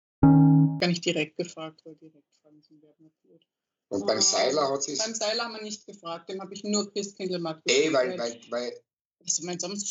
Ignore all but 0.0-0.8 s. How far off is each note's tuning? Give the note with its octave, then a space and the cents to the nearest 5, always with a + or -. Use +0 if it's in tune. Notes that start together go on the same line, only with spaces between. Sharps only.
D#3 +0 C#4 -10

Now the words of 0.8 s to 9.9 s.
gar nicht direkt gefragt, weil direkt fragen sind werden natürlich. Und beim Seiler hat sich. Beim Seiler haben wir nicht gefragt, dem habe ich nur Christkindlmarkt gefragt. Eh, weil, weil, weil was du meinst, sonst